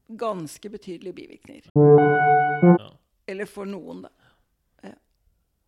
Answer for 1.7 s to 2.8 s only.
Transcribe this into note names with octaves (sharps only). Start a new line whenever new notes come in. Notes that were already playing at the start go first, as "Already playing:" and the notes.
D3
F#5
F3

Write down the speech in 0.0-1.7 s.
ganske betydelige bivirkninger.